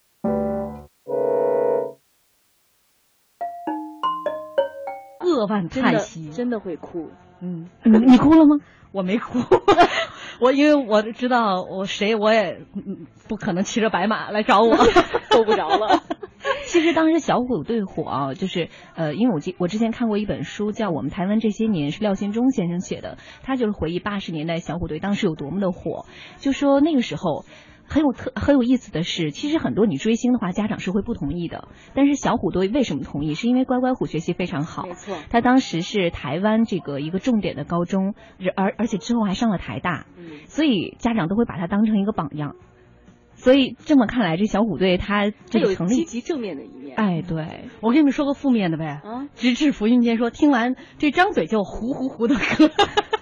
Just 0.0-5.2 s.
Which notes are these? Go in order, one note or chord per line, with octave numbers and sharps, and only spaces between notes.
D2 G3 B4
D#2 C#3 A3 A#4 B4
F5
D#4
C6
D#5
C#5
G5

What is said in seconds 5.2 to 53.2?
扼腕叹息，真的会哭。嗯，你哭了吗？我没哭，我因为我知道我谁我也不可能骑着白马来找我，够不着了。其实当时小虎队火啊，就是呃，因为我记我之前看过一本书叫《我们台湾这些年》，是廖心中先生写的，他就是回忆八十年代小虎队当时有多么的火，就说那个时候。很有特很有意思的是，其实很多你追星的话，家长是会不同意的。但是小虎队为什么同意？是因为乖乖虎学习非常好。没错，他当时是台湾这个一个重点的高中，而而且之后还上了台大，所以家长都会把他当成一个榜样。所以这么看来，这小虎队他这个成立积极正面的一面。哎，对，我跟你们说个负面的呗。啊，直至福音间说，听完这张嘴就呼呼呼的歌。